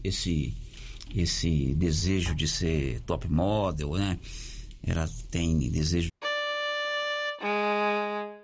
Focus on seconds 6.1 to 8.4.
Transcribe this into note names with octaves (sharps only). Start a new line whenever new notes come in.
D5
G#3